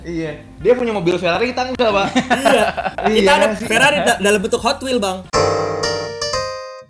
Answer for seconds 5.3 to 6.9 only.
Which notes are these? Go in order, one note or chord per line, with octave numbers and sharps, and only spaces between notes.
A1 G2 D#3 G3 D4 A4 C5
A#4 D5
D5
C5 D#5